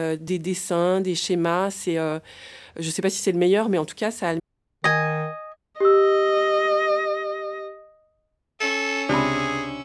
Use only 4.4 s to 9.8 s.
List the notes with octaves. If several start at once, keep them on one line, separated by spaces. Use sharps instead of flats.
D#3 D#5 G#5
G4 D#5 E6
C#4 A4 E6
C#2 C3 D4 G#4 B5